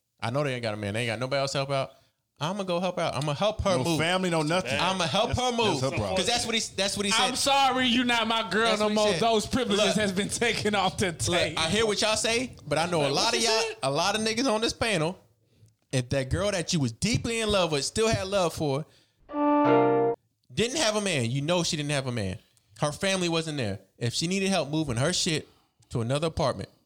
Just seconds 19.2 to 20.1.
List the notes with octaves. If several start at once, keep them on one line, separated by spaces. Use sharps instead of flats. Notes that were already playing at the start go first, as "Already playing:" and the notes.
D4
C3 G3 A#3 F4 A#4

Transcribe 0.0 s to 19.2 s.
I know they ain't got a man. They ain't got nobody else to help out. I'm gonna go help out. I'm gonna help her no move. family, no nothing. I'm gonna help That's- her move That's because that's what he. That's what he said. I'm sorry, you're not my girl That's no more. said. Those privileges Look. has been taken off the table. I hear what y'all say, but I know a lot of you y'all, said? a lot of niggas on this panel. If that girl that you was deeply in love with, still had love for,